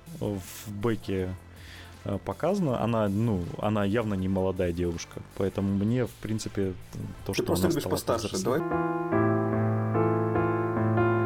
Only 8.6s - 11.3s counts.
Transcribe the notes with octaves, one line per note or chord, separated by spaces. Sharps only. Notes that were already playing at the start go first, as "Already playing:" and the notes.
Already playing: E3 F4
E3 F4
A2 E4 G4
A2
E3 F4 A4
E3 F4
A2
F4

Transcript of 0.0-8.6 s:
в бэке э, показано. Она, ну, она явно не молодая девушка. Поэтому мне, в принципе, то, Ты что просто она любишь стала постарше, повзрослее.